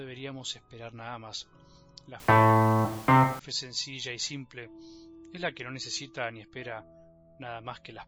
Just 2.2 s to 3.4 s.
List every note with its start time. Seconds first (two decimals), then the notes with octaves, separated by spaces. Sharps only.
2.28 A2 A3
3.08 C3 C4